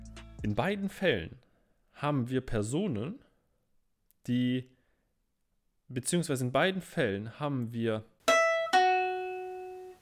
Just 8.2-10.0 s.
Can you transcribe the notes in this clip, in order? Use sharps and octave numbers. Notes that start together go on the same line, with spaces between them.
E5
F#4